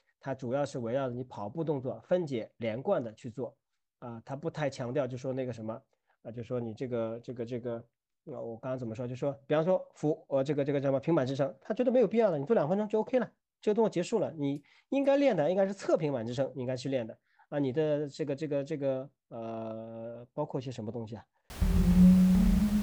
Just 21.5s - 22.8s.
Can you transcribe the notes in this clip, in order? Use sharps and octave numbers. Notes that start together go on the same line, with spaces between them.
G3
F3
F#3
A3
G#3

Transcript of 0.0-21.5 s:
它主要是围绕着你跑步动作分解连贯的去做，啊，它不太强调就说那个什么，啊，就说你这个这个这个，啊，我刚刚怎么说？就说，比方说俯，呃，这个这个叫什么平板支撑，他觉得没有必要了，你做两分钟就 OK 了，这个动作结束了。你应该练的应该是侧平板支撑，你应该去练的，啊，你的这个这个这个，呃，包括一些什么东西啊？